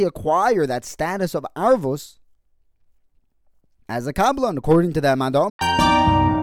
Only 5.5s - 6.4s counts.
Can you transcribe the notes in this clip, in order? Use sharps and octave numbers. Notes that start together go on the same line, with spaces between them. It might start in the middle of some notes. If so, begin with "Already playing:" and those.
F2 G5 A#5 G6
F2 E3 B3 D#4 D5 G5 D6
C2 F#2 B3
A1 A2